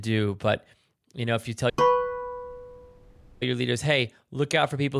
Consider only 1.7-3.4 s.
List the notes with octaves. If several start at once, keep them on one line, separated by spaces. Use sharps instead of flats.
B4 B5 C#6